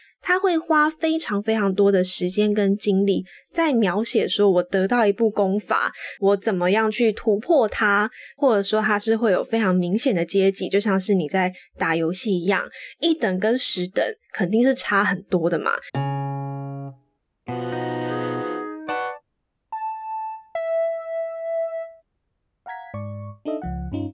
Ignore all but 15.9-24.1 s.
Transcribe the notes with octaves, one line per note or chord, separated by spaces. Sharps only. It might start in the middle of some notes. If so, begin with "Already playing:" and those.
C#3
B2 F3 B3 F#4
D#4
G#4
B4 D5 F#5 A5 C#6
A5
E5
F5 F#5 A#5 G#6 B6
G#2 D5 C#6
D4 D#4 A4 D#5 E5
C#2 F3 F#5
G2 C#4 D#4 F4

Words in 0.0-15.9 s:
他会花非常非常多的时间跟精力在描写，说我得到一部功法，我怎么样去突破它，或者说它是会有非常明显的阶级，就像是你在打游戏一样，一等跟十等肯定是差很多的嘛。